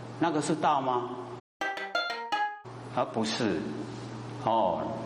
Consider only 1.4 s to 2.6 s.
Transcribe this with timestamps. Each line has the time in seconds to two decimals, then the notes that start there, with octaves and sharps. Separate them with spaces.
1.61 G4
1.77 G3
1.95 F5
2.10 A#3
2.32 G#4